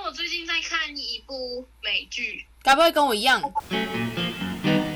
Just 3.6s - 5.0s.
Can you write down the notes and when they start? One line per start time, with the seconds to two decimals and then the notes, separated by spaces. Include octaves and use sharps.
3.71 F#3 A3 C#4
3.94 A#2
4.17 F3 A#3
4.41 F#2
4.64 D#3 G3 B3 D#4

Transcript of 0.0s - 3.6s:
我最近在看一部美剧，该不会跟我一样